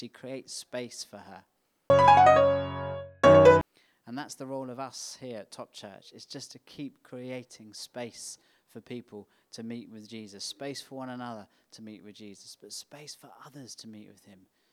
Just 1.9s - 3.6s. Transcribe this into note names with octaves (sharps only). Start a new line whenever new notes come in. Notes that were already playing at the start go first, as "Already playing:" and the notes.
Already playing: F#2 C#3 C#5
B5
G#5
F#5
D#5
C#5
F#2 D#3 C#5
C#5
B4